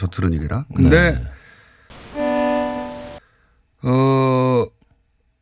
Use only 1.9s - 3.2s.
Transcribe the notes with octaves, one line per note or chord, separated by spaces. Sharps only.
B3 D4